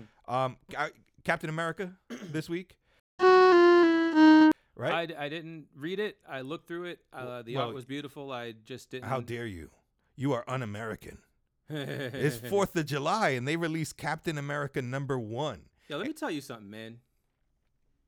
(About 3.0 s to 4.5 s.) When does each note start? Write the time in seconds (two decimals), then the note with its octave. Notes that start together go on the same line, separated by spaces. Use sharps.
3.21 F#4
3.52 F4
3.83 E4
4.15 D#4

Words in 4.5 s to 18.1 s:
right? I, I didn't read it. I looked through it. Uh, the Well, art was beautiful. I just didn't. How dare you? You are un-American. it's Fourth of July, and they released Captain America number one. Yeah, let me eh. tell you something, man.